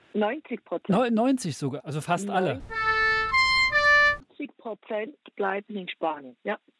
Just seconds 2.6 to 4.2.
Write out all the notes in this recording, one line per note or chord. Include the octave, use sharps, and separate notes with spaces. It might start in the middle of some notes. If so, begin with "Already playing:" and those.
A4
C6
D5